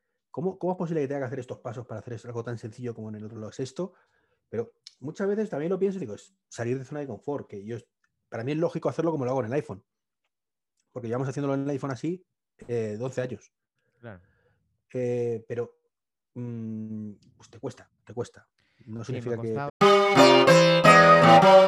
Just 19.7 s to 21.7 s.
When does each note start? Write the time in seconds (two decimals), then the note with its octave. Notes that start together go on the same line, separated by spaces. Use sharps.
19.81 G3
20.15 C3 F4 D5
20.47 E3 C5
20.84 E2 G#3 D#5
21.22 E2 A2
21.42 F#3